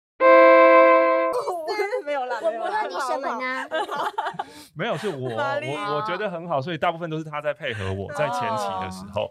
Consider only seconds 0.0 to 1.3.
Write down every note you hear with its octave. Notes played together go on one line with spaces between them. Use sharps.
E4 C5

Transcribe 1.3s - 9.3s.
没有啦，我不问你什么呢？没有，是我我我觉得很好，所以大部分都是他在配合我，在前期的时候。